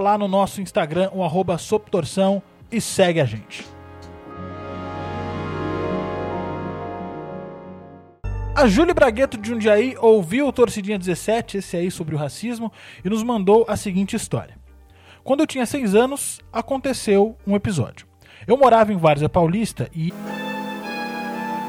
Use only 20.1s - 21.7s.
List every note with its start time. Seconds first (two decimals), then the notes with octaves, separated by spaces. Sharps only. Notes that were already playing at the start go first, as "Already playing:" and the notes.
Already playing: E3 G#3 C4
20.28 A5
20.81 E3 G3 A#3 D4 G#5
21.35 A5